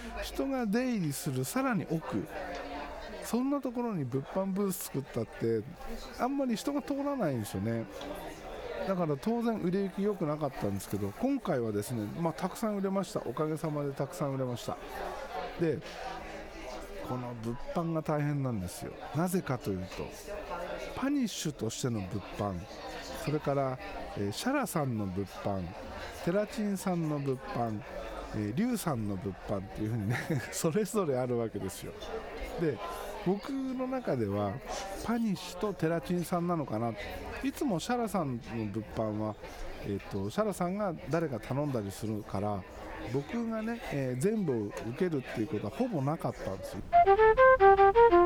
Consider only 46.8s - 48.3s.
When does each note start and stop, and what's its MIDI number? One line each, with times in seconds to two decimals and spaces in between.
46.93 47.02 77
47.06 47.15 67
47.17 47.31 69
47.37 47.54 72
47.60 47.73 67
47.77 47.90 67
47.95 48.09 70
48.11 48.23 65